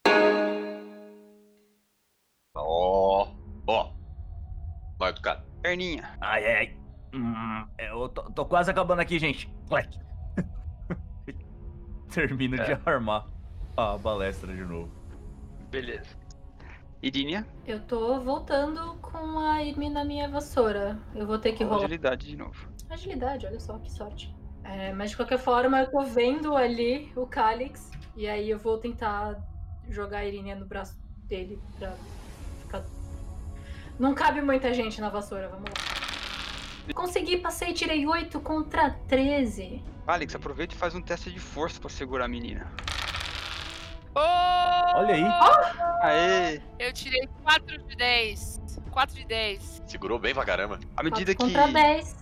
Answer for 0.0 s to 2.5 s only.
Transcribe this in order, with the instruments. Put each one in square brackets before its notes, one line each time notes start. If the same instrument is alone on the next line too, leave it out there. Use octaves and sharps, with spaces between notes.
[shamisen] G#3 D#4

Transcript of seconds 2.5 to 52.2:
Ó, ó. Vai do cara. Perninha. Ai, ai, ai. Hum, eu tô, tô quase acabando aqui, gente. Clack. Termino de É. armar a balestra de novo. Beleza. Irínia, Eu tô voltando com a Irmi na minha vassoura. Eu vou ter que rola rolar. agilidade de novo. Agilidade, olha só que sorte. É, mas de qualquer forma, eu tô vendo ali o Calix. E aí eu vou tentar jogar a Irínia no braço dele pra ficar. Não cabe muita gente na vassoura, vamos lá. Consegui, passei, tirei 8 contra 13. Alex, aproveita e faz um teste de força pra segurar a menina. Ô! Olha aí. Aê! Eu tirei 4 de 10. 4 de 10. Segurou bem pra caramba. À medida 4 que, contra 10,